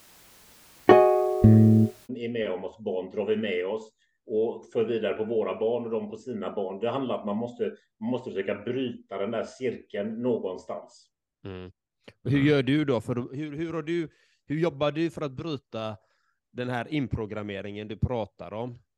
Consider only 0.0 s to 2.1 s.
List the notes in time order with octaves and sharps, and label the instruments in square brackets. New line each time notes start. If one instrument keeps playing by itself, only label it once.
[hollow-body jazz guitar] F#4 G#4 D#5
[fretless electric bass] A2